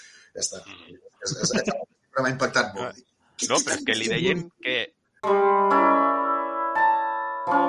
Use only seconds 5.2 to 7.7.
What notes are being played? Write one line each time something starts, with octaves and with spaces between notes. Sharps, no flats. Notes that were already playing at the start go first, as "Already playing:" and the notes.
G3 G#3
C#4 E4 A#4 D5
A5 A#5
F3 C#4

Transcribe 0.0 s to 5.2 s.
Ja està. És, és, és, m'ha impactat molt. No, però és que li deien que,